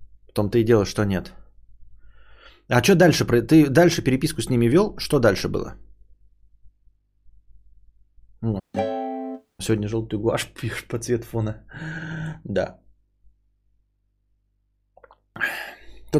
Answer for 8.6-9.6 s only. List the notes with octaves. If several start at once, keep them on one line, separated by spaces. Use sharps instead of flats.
C4 A4 C#5 E5 G5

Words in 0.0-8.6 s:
в том-то и дело, что нет. А что дальше? Ты дальше переписку с ними вел? Что дальше было? Ну,